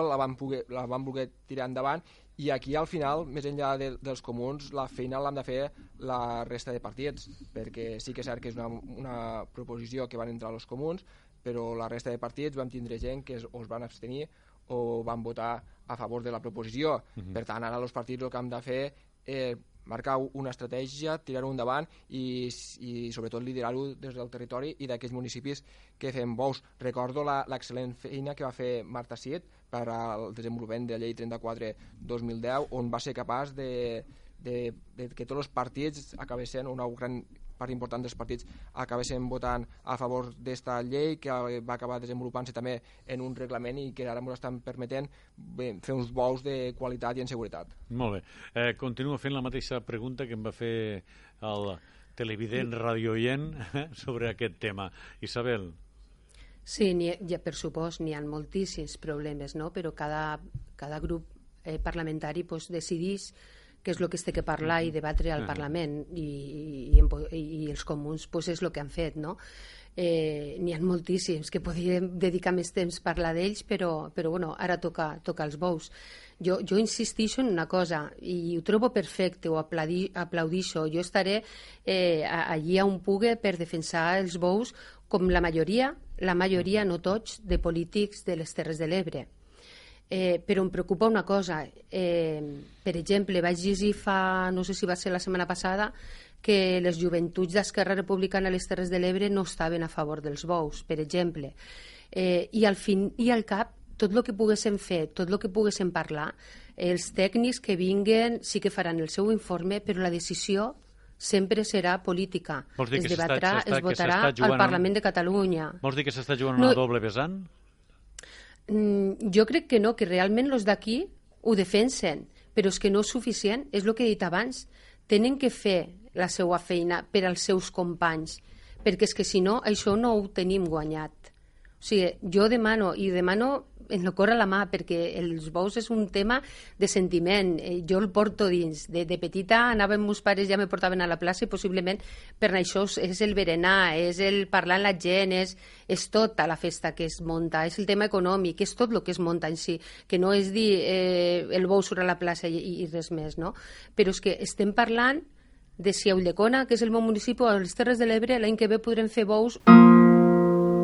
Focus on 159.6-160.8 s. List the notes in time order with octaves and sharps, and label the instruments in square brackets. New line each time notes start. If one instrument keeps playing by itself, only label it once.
[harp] F3 A#3 D#6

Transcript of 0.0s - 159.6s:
la van, poder, la van voler tirar endavant i aquí al final, més enllà de, dels comuns, la feina l'han de fer la resta de partits, perquè sí que és cert que és una, una proposició que van entrar els comuns, però la resta de partits vam tindre gent que es, es van abstenir o van votar a favor de la proposició. Uh mhm. -huh. Per tant, ara els partits el que han de fer és marcar una estratègia, tirar-ho endavant i, i sobretot liderar-ho des del territori i d'aquells municipis que fem bous. Recordo l'excel·lent feina que va fer Marta Siet per al desenvolupament de la llei 34-2010 on va ser capaç de, de, de que tots els partits acabessin una gran part important dels partits acabessin votant a favor d'esta llei que va acabar desenvolupant-se també en un reglament i que ara ens estan permetent bé, fer uns bous de qualitat i en seguretat. Molt bé. Eh, continuo fent la mateixa pregunta que em va fer el televident, radioient, sobre aquest tema. Isabel. Sí, ha, ja, per supost, n'hi ha moltíssims problemes, no? però cada, cada grup eh, parlamentari pues, decidís què és el que es té que parlar i debatre al Parlament i, i, i, i els comuns pues, és el que han fet, no? Eh, N'hi ha moltíssims que podríem dedicar més temps a parlar d'ells, però, però bueno, ara toca, toca els bous. Jo, jo insistixo en una cosa i ho trobo perfecte, ho aplaudi, aplaudixo. Jo estaré eh, allí on pugui per defensar els bous com la majoria, la majoria, no tots, de polítics de les Terres de l'Ebre Eh, però em preocupa una cosa. Eh, per exemple, vaig llegir fa, no sé si va ser la setmana passada, que les joventuts d'Esquerra Republicana a les Terres de l'Ebre no estaven a favor dels bous, per exemple. Eh, I al fin i al cap, tot el que poguéssim fer, tot el que poguéssim parlar, els tècnics que vinguen sí que faran el seu informe, però la decisió sempre serà política. Es debatrà, es votarà al Parlament de Catalunya. Vols dir que s'està jugant no, una doble vessant? Mm, jo crec que no, que realment els d'aquí ho defensen, però és que no és suficient, és el que he dit abans. Tenen que fer la seva feina per als seus companys, perquè és que si no, això no ho tenim guanyat. O sigui, jo demano, i demano en el cor a la mà, perquè els bous és un tema de sentiment. Eh, jo el porto dins. De, de petita anava amb meus pares, ja me portaven a la plaça i possiblement per això és el berenar, és el parlar amb la gent, és, és tota la festa que es monta, és el tema econòmic, és tot el que es monta en si, que no és dir eh, el bou surt a la plaça i, i res més, no? Però és que estem parlant de si a Ulldecona, que és el meu municipi, a les Terres de l'Ebre, l'any que ve podrem fer bous